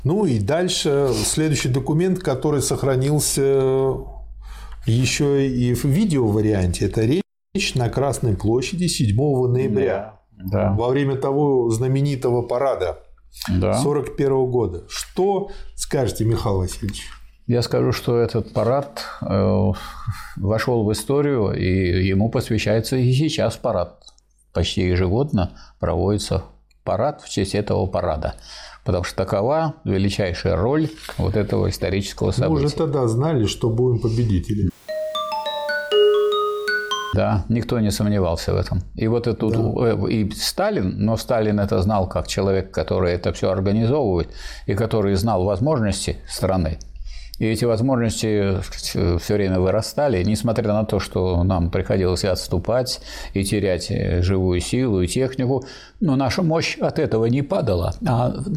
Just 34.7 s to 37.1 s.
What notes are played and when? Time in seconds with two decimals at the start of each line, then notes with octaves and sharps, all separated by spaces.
34.89 D#5
35.15 D6
35.32 A5
35.46 D5
35.69 F#6
35.92 G#4
36.14 C#6
36.32 D#6
36.68 F#6
36.91 C6